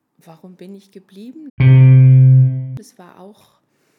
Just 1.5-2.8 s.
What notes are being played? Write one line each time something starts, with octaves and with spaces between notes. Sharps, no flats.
C3